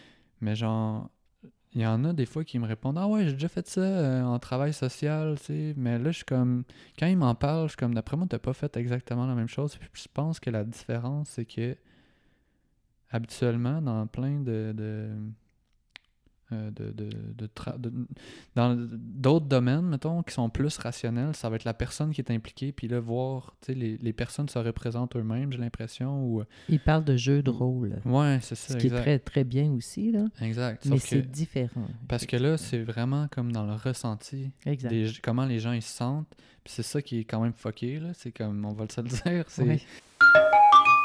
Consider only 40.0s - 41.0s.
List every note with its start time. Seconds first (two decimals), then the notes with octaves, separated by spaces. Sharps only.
40.21 F6
40.35 D#5
40.53 G#5
40.72 D6
40.85 D#7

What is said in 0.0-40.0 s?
mais genre, il y en a des fois qui me répondent Ah ouais, j'ai déjà fait ça euh, en travail social, tu sais. Mais là, je suis comme. Quand ils m'en parlent, je suis comme D'après moi, t'as pas fait exactement la même chose. Puis je pense que la différence, c'est que habituellement, dans plein de euh, de, de, de, dans d'autres domaines, mettons, qui sont plus rationnels, ça va être la personne qui est impliquée, puis là, voir, tu sais, les, les, personnes se représentent eux-mêmes, j'ai l'impression. Ou... Ils parlent de jeu de rôle. Ouais, c'est ça. Ce qui est très, très bien aussi, là. Exact. Mais c'est différent. Parce que là, c'est vraiment comme dans le ressenti. Exact. comment les gens ils se sentent. Puis c'est ça qui est quand même fucké, là. C'est comme, on va le se le dire. Puis